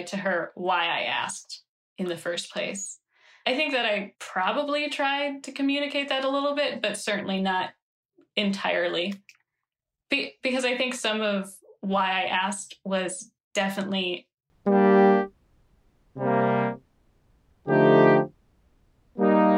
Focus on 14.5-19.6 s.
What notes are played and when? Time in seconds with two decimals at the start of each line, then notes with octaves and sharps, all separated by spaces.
14.67 G3 A#3 D4 G4
16.17 C3 G3 A#3
17.68 D3 F3 A3 D#4 G4
19.18 G3 A#3 D#4